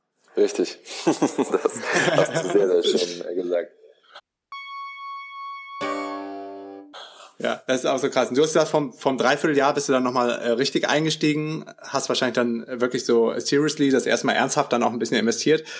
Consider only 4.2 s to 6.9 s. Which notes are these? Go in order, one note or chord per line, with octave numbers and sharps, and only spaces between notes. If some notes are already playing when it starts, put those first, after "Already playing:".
C#6
G2 D4 G4 C#5 D#5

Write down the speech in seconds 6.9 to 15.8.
Ja, das ist auch so krass. Und du hast gesagt, vom, vom Dreivierteljahr bist du dann nochmal äh, richtig eingestiegen, hast wahrscheinlich dann wirklich so seriously das erstmal ernsthaft dann auch ein bisschen investiert.